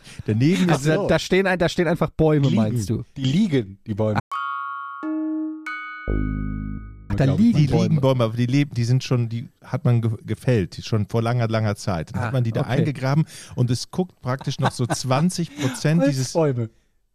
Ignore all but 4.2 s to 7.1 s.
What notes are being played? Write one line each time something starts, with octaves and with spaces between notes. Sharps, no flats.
C#6 D#6 F6
D#4
D#6 F#6 C#7
G#1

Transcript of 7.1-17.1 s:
Ach, da glaub ich. liegen die Bäume. liegen Bäume, aber die leben, die sind schon, die hat man ge gefällt, schon vor langer, langer Zeit. Dann Ah, hat man die da okay. eingegraben und es guckt praktisch noch so 20 Prozent dieses, Holzbäume.